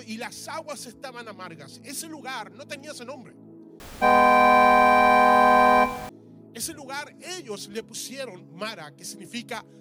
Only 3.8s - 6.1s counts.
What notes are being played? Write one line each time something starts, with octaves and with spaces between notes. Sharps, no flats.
G#3 B3 G5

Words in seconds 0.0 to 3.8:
Y las aguas estaban amargas. Ese lugar no tenía ese nombre.